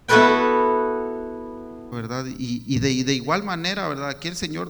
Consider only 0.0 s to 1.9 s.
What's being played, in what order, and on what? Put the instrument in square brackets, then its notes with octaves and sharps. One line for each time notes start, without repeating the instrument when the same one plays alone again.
[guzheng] B3 E4 F#4 A4 B4 G5